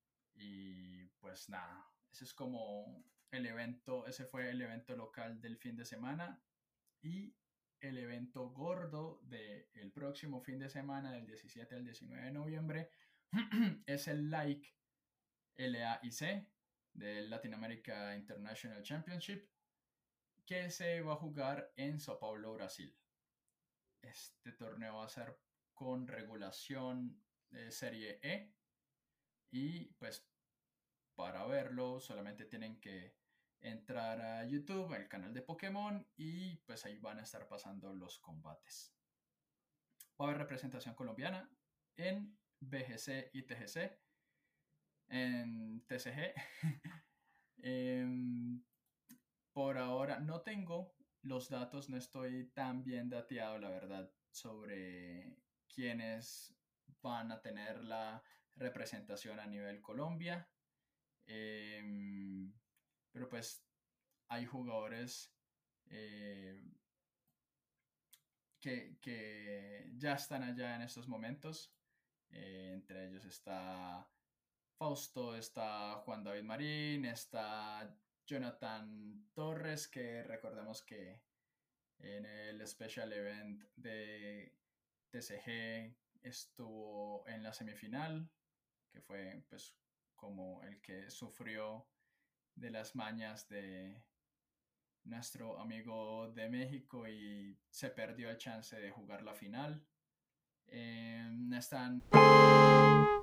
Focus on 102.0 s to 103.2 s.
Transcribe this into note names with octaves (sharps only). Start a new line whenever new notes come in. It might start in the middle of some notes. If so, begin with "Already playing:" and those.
D2 C4 G#4 A4 G#5 C6